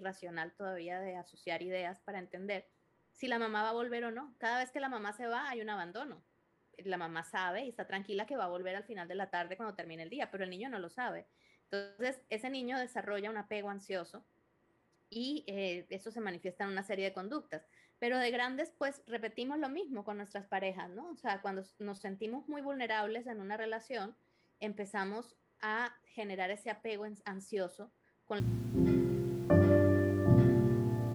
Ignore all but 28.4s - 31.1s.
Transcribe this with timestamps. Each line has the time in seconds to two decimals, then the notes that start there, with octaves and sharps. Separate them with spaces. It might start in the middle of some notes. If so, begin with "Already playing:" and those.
Already playing: C2 A#2 F3
28.74 C2 C3 F3
29.50 G2 F3 D5
30.25 C2 A#2 F3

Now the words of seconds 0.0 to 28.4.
racional todavía de asociar ideas para entender si la mamá va a volver o no. Cada vez que la mamá se va, hay un abandono la mamá sabe y está tranquila que va a volver al final de la tarde cuando termine el día, pero el niño no lo sabe. Entonces, ese niño desarrolla un apego ansioso y eh, eso se manifiesta en una serie de conductas. Pero de grandes, pues repetimos lo mismo con nuestras parejas, ¿no? O sea, cuando nos sentimos muy vulnerables en una relación, empezamos a generar ese apego ansioso con